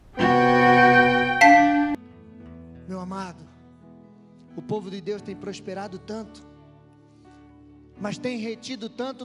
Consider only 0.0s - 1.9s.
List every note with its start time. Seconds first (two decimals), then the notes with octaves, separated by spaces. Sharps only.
0.19 C3 B3 F#4 G5
1.41 D4 F5 A5 B6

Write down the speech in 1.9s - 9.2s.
Meu amado, o povo de Deus tem prosperado tanto, mas tem retido tanto